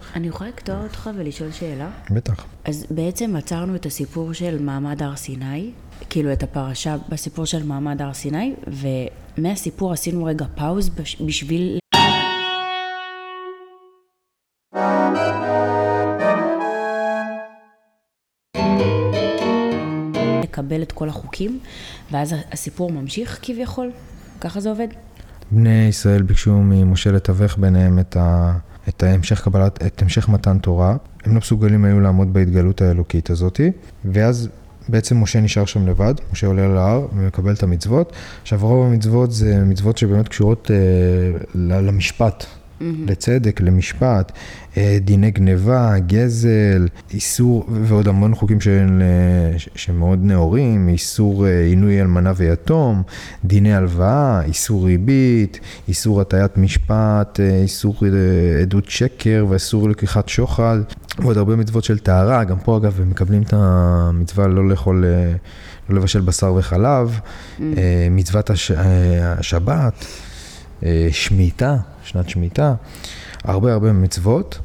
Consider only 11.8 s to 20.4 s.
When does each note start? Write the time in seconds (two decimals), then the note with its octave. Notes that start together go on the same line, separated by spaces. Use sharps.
11.94 F#4 A#5
14.75 G3 B3 C#4 D#4 F#4
15.14 G#2 E4 G5 E6 F#6 G6
15.39 G#2 B3 D#4
16.19 F3 G3 A3 D#4 D5 D#5
16.36 F#3 E4
16.59 A3 G#5
18.54 E2 B2 G3 A5
18.79 G#2 G4 A#4 B4
19.13 E4 A4 D5 D#5
19.40 A#3 F#4 D5 A5
19.71 D#3
20.14 C3 G#3 A#3 D4 E4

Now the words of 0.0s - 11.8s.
אני יכולה לקטוע אותך ולשאול שאלה? בטח. אז בעצם עצרנו את הסיפור של מעמד הר סיני, כאילו את הפרשה בסיפור של מעמד הר סיני, ומהסיפור עשינו רגע פאוז בש- בשביל